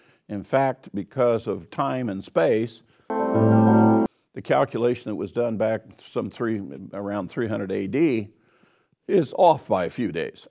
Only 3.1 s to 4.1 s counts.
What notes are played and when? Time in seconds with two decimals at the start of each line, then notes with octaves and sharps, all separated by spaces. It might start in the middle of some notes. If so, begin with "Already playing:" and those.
Already playing: A3 C4 E4
3.19 G3
3.35 A2 G3
3.52 G3
3.67 F#3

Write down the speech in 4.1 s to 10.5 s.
the calculation that was done back some three, around 300 AD is off by a few days.